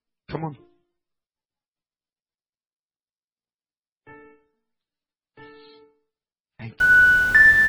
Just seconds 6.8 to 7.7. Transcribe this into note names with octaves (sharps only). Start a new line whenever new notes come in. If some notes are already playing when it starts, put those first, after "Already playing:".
Already playing: F#6
A6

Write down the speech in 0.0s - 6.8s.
Come on. Thank